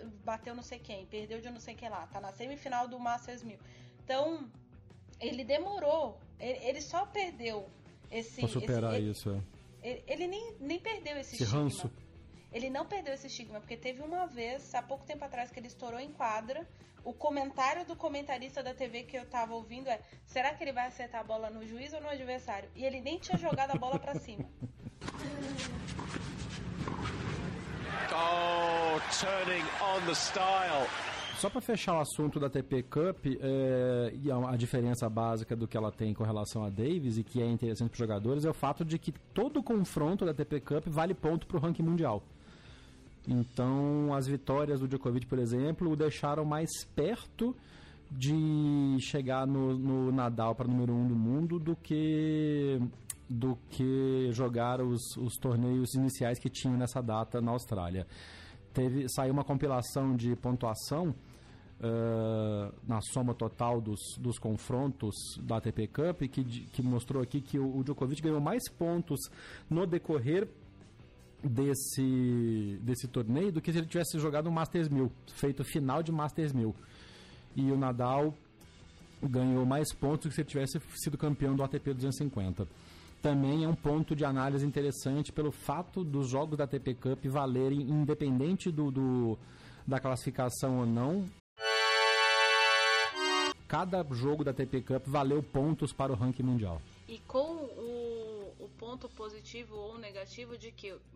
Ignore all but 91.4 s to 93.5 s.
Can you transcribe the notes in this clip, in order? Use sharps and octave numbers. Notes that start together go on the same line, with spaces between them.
A4 C#5 E5 G5 A5 F#6
D4 F#4 D#5 A#5 C6 G6